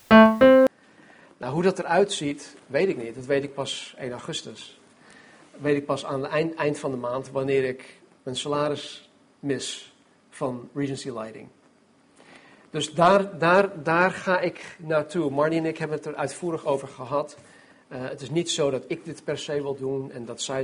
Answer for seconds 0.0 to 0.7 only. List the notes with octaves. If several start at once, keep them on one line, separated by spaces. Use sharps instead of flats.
A3
C4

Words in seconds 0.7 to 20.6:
Nou, hoe dat eruit ziet, weet ik niet. Dat weet ik pas 1 augustus. Dat weet ik pas aan het eind, eind van de maand, wanneer ik mijn salaris mis van Regency Lighting. Dus daar, daar, daar ga ik naartoe. Marnie en ik hebben het er uitvoerig over gehad. Eh, het is niet zo dat ik dit per se wil doen en dat zij